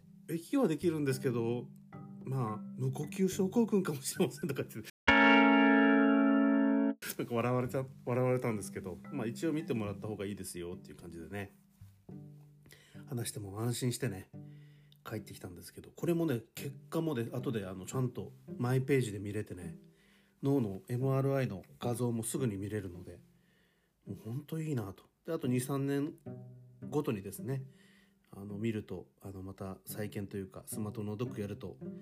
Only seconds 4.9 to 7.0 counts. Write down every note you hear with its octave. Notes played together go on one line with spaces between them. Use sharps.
A3 C#4 A4 A#4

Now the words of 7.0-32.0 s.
なんか笑われた笑われたんですけど。まあ一応見てもらった方がいいですよっていう感じでね。話しても安心してね帰ってきたんですけどこれもね結果もで後であのちゃんとマイページで見れてね 脳の MRI の画像もすぐに見れるので もうほんといいなと。であと23年 ごとにですねあの見るとあのまた再建というかスマート脳ドックやると